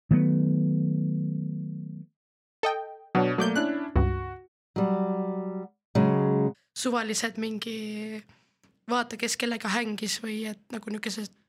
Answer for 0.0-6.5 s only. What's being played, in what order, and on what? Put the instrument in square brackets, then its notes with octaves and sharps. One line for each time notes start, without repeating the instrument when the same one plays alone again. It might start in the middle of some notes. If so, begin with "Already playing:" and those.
[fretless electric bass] D#3 F#3 A3 B3
[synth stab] A4 D#5 G5
[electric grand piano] B2 D4 C#5 [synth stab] F#3
[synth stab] F#3 D5 G6 [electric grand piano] A3 A#3
[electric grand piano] C#4 D4 E4 [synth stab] F#6
[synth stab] C#2 G2 [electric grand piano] F#4
[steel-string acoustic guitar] F#3 G3
C#3 F#3 G#3